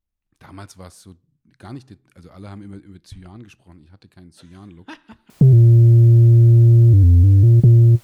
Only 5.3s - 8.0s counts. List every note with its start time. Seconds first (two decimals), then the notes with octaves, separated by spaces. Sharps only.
5.41 C3
5.53 A#2
6.93 G2
7.03 F2
7.23 G2
7.43 A#2
7.64 A#2